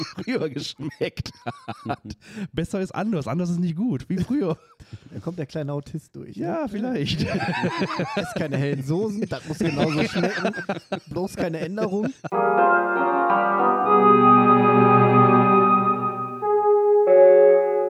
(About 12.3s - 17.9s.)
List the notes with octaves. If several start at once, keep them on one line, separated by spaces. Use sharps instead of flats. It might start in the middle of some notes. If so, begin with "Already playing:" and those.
G3 A#3 G#4
F4 C5 F5
C#4 F5 G5 A#5
G3 G4 B5 C#6
B3 D#4 F4
B2 G3 G4 G#4 D#6
G#4
F#3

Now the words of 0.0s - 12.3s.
früher geschmeckt hat. besser ist anders, anders ist nicht gut, wie früher. Da kommt der kleine Autist durch. Ja, ne? vielleicht. Ess keine hellen Soßen, das muss genauso schmecken. Bloß keine Änderung.